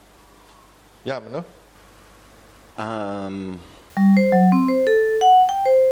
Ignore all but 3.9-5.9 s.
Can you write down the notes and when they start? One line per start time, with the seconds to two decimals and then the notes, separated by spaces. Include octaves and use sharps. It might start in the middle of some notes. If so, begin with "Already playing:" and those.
3.97 G3
4.17 C5
4.32 F#3
4.52 C4
4.68 C5
4.87 A4
5.21 F#5
5.49 G5
5.65 C5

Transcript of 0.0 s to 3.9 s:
ရမယ်နော် Um,